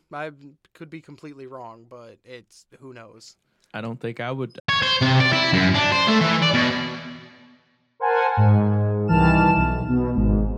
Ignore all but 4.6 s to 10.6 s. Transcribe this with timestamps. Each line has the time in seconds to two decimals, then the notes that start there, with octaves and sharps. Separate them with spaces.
4.69 C#5
4.82 C5
5.02 C3
5.20 D5
5.33 E4
5.53 F#2
5.74 D4
5.92 C5
6.08 A3
6.21 E3
6.42 D5
6.54 B2
8.00 A#4 C5 F#5 G#5 A5
8.37 G#2
9.08 C2 D#3 E3 A5 F6 E7
9.56 B1
9.89 B2
10.15 G#1 G#2